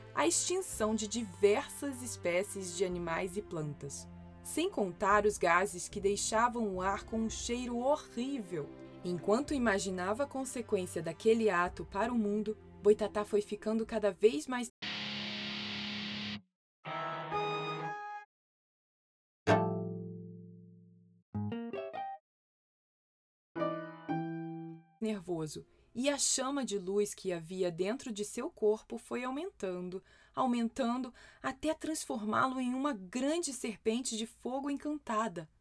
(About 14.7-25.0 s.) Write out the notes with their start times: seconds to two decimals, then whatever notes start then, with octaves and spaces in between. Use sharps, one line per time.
14.83 G#2 F3
16.87 D#3 E3 E5
17.32 G#4 D#6
17.82 G#5
19.47 A2 F3 G3 A3 A4
21.35 G#2
21.52 A#3
21.73 G4 C#5 E5
21.94 D#5 F5 G5
23.56 E3 D#4 D5
24.09 E3 G5